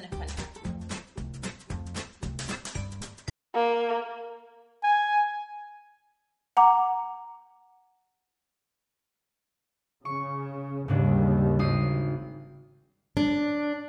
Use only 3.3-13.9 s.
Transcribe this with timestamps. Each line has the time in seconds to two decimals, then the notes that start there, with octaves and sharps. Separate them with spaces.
3.55 A#3
4.83 G#5
6.57 F#5 A#5 D6
10.05 C#3 C#6
10.88 D#2 G#2 C#3 G3 D4
11.59 G#1 D#6 C7
13.17 D4